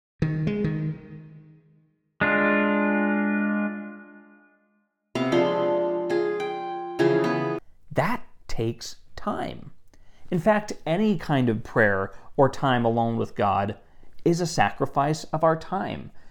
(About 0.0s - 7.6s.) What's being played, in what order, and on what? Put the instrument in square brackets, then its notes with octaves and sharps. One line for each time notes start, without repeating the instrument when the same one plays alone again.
[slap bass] D#3
G#3
D#3
[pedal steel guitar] G#3 D4 F4
[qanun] C3 B3 F5
F3 G#3 D4 C6
F4 G#4
G5
C#3 E3 F3 G#4
B3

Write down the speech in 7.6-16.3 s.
That takes time. In fact, any kind of prayer or time alone with God is a sacrifice of our time.